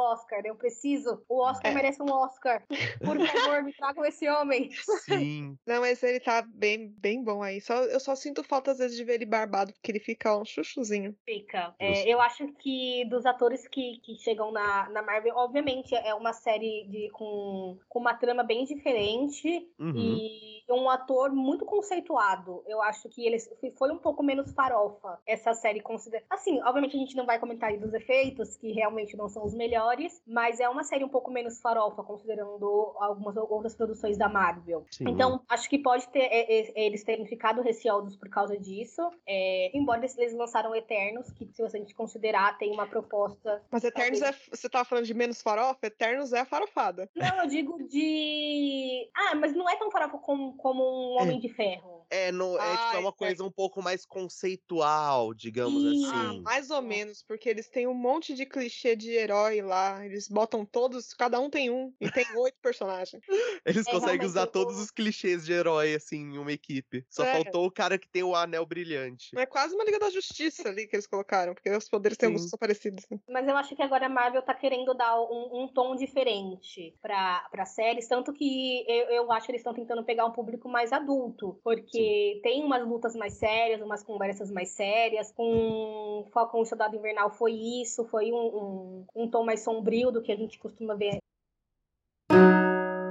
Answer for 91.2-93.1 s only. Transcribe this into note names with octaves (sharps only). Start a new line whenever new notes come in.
F#3 D#4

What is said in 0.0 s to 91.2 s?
Oscar, eu preciso. O Oscar É. merece um Oscar. Por favor, me tragam esse homem. Sim. Não, mas ele tá bem, bem bom aí. Só, eu só sinto falta às vezes de ver ele barbado, porque ele fica um chuchuzinho. Fica. É, eu acho que dos atores que, que chegam na, na Marvel, obviamente é uma série de, com, com uma trama bem diferente Uhum. e um ator muito conceituado. Eu acho que ele foi um pouco menos farofa essa série considera. Assim, obviamente a gente não vai comentar aí dos efeitos, que realmente não são os melhores, mas é uma série um pouco menos farofa, considerando algumas outras produções da Marvel. Sim. Então, acho que pode ter é, é, eles terem ficado receosos por causa disso. É, embora eles lançaram Eternos, que se você considerar, tem uma proposta. Mas Eternos talvez... é. Você tava falando de menos farofa? Eternos é farofada. Não, eu digo de. Ah, mas não é tão farofa como, como um Homem de Ferro. É, no, é, tipo, é uma coisa um pouco mais conceitual, digamos assim. Ah, mais ou menos, porque eles têm um monte de clichê de herói lá. Eles botam todos, cada um tem um, e tem oito personagens. Eles é, conseguem usar todos os clichês de herói, assim, em uma equipe. Só é. faltou o cara que tem o anel brilhante. É quase uma Liga da Justiça ali que eles colocaram, porque os poderes têm alguns parecidos. Né? Mas eu acho que agora a Marvel tá querendo dar um, um tom diferente pra, pra séries, tanto que eu, eu acho que eles estão tentando pegar um público mais adulto, porque porque tem umas lutas mais sérias, umas conversas mais sérias. Com Falcão e Soldado Invernal foi isso, foi um, um, um, tom mais sombrio do que a gente costuma ver